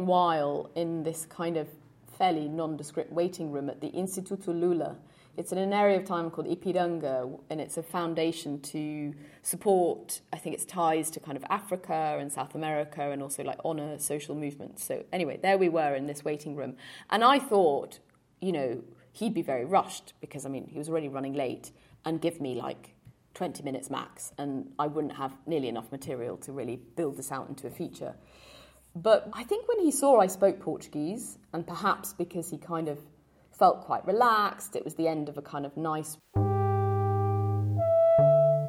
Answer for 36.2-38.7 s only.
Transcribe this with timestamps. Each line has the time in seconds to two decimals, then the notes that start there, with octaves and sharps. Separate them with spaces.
36.36 G#2 G4
37.79 E5
38.18 D3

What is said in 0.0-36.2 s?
while in this kind of fairly nondescript waiting room at the Instituto Lula. It's in an area of time called Ipiranga, and it's a foundation to support, I think it's ties to kind of Africa and South America and also like honour social movements. So, anyway, there we were in this waiting room. And I thought, you know, he'd be very rushed because, I mean, he was already running late and give me like 20 minutes max, and I wouldn't have nearly enough material to really build this out into a feature. But I think when he saw I spoke Portuguese, and perhaps because he kind of felt quite relaxed, it was the end of a kind of nice,